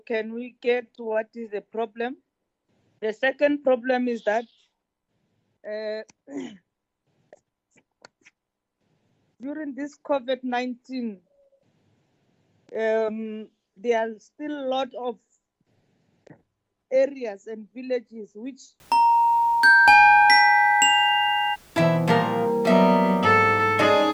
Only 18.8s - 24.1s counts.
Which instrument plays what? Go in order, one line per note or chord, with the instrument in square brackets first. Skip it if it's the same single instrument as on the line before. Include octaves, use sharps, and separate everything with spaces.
[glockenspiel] A#5
G6
G#5
B6
F7
[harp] B2 E3 C4 [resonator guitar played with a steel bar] E4 E5
[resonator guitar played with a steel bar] A#2 F3 A#4 [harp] G3 A#3
[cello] F#3 B3 [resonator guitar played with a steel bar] G3 E5 [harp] D#5 A#5
[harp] G#2 [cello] A4
[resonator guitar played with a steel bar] G#3 D5 [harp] C#4 D#4 A5 [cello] G#4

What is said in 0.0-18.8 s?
can we get what is the problem? The second problem is that uh, during this COVID nineteen, um, there are still a lot of areas and villages which